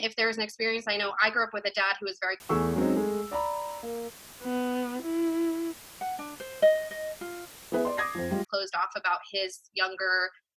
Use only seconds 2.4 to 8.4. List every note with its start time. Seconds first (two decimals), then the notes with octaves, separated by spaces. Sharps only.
2.49 E2 A3 G#4 C#6 E6
2.76 F#3 G#3 C4 C#4 D#4
2.96 G#3 A3 G#4
3.31 D5 A#5 B5
3.83 A#3
4.42 B3
5.02 E4
6.01 F#5
6.19 D4
6.40 C5
6.62 D#5
6.91 D#5
7.21 F4
7.72 B3 E4 G#4 B4 E5
7.85 D5 C6
7.97 D6 D#6 G#6 A#6 C7
8.15 F2 F3
8.31 G3 G#3 F4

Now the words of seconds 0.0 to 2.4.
If there's an experience, I know I grew up with a dad who was very